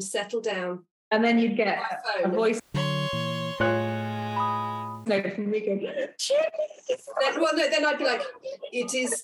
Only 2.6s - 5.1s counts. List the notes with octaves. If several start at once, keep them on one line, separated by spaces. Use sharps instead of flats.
D3 F#3 C#5 C6
A#2 E3
A2 G#3 F4 C#5 F#6
B5 D#6